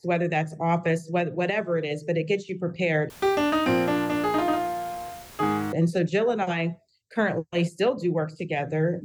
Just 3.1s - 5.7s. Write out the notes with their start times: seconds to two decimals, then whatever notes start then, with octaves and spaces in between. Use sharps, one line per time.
3.22 G4
3.37 D4
3.52 D#4
3.66 A#2 F3 C4
3.88 D4
4.10 D4
4.24 G#4
4.34 D#4
4.38 F4
4.48 D#4
4.53 F4
5.39 G#2 D#3 G#4